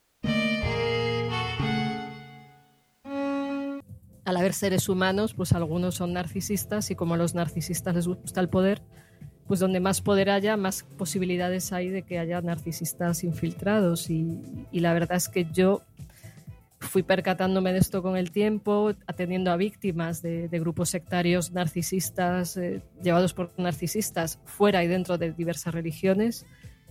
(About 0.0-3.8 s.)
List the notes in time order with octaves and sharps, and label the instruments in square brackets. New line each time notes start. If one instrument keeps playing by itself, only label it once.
[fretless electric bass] D3 A3 A#3 [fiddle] D5 D#5
[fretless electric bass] E2 A#2 [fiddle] A#3 G#4
[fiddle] F#4 A4
[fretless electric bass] C#3 A3 [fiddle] G#4 F#5
[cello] C#4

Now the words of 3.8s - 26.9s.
al haber seres humanos, pues algunos son narcisistas y como a los narcisistas les gusta el poder, pues donde más poder haya, más posibilidades hay de que haya narcisistas infiltrados. Y, y, la verdad es que yo fui percatándome de esto con el tiempo, atendiendo a víctimas de, de grupos sectarios narcisistas, eh, llevados por narcisistas fuera y dentro de diversas religiones.